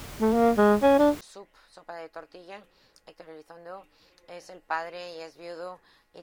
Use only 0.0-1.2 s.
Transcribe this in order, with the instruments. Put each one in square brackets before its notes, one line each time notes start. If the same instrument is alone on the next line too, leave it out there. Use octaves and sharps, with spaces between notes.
[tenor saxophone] A3
A#3
G#3
C#4
D4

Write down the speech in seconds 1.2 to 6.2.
soup, sopa de tortilla, Héctor Elizondo es el padre y es viudo y